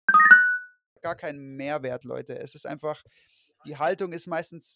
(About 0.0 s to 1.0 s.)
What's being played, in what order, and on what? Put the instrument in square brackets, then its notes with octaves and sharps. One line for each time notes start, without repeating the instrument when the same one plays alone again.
[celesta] G6
D#6
A#6
A6
F#6